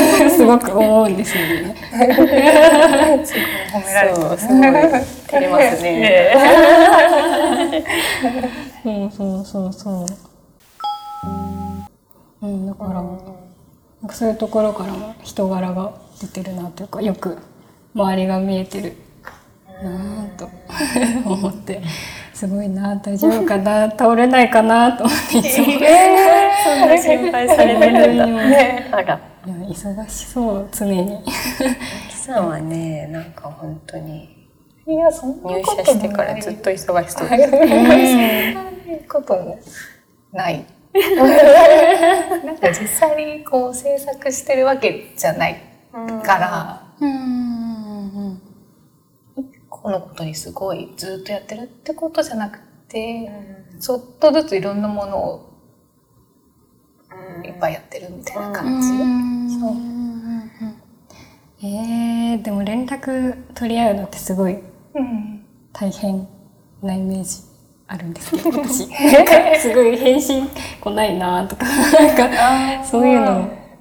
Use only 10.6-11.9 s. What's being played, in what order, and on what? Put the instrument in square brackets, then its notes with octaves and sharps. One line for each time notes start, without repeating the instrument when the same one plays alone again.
[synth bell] G#5 E6
[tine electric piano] F2 G3